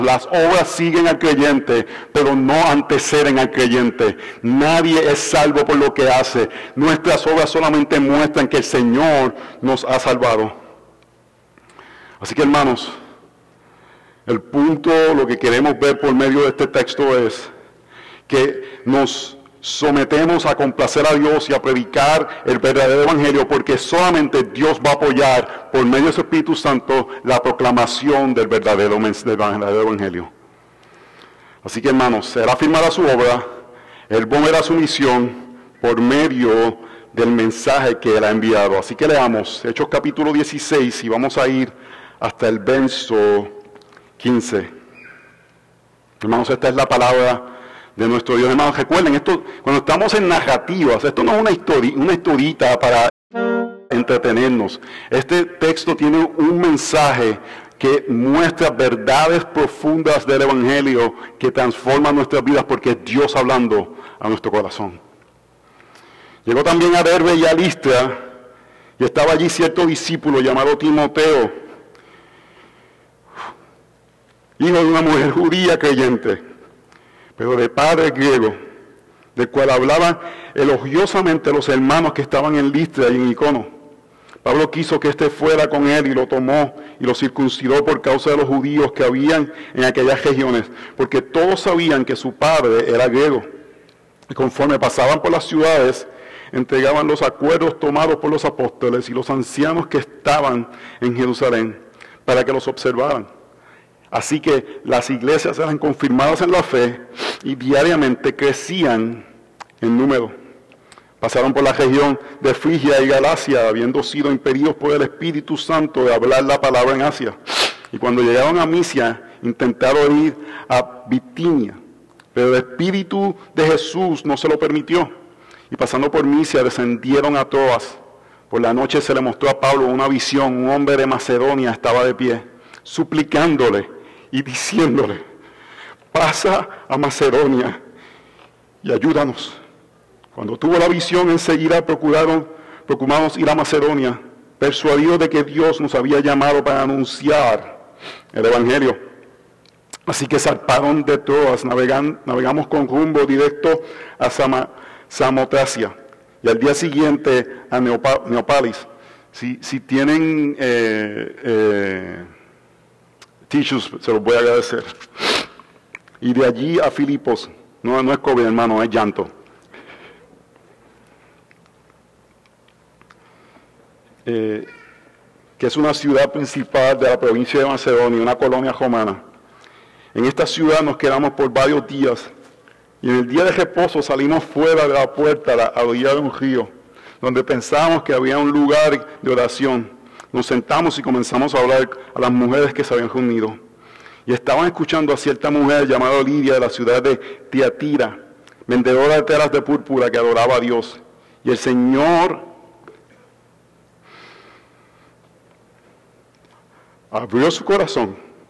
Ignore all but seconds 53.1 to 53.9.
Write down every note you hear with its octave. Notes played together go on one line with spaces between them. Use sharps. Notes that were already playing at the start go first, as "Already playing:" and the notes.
G3 A#3